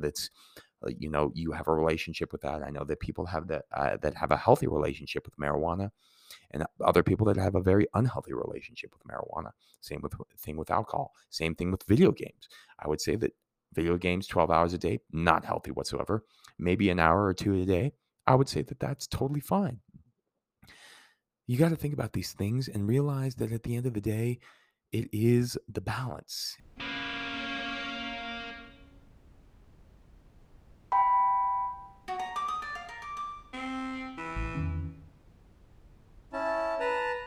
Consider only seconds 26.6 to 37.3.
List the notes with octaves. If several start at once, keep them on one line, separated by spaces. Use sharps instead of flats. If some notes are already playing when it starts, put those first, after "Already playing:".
A#3 C#4 B4
G5 B5
F#4
A#5
D6
D#6
D5
F5
A#4
D6
D6
C4
E3
A1
E2 D#3 C#4
C#4 E4 A5
B4 A5 A#5